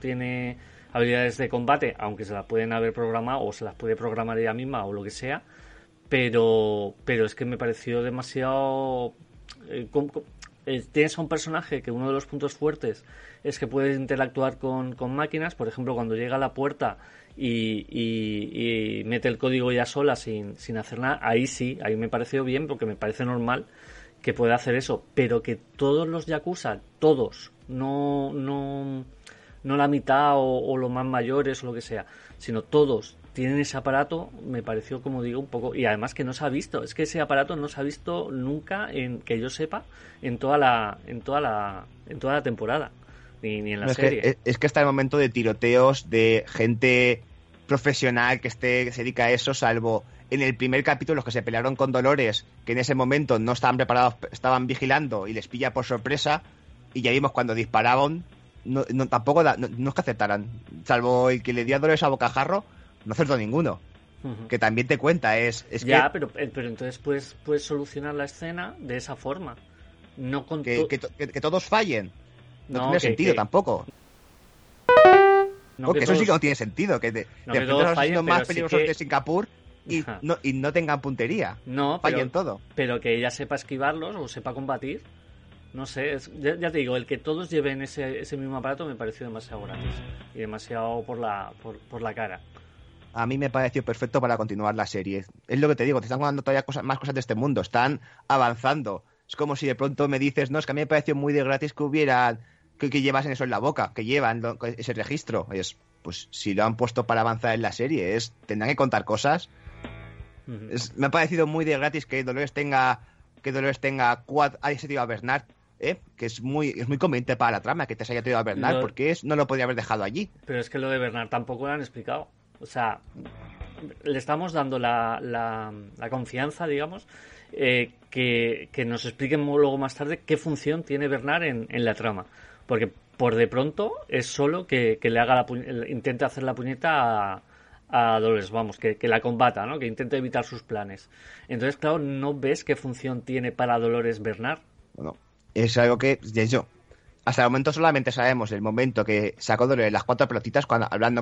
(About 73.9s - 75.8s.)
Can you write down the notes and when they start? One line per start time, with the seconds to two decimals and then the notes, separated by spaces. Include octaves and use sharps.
74.89 B4
74.97 D#5
75.05 F#4
75.13 G4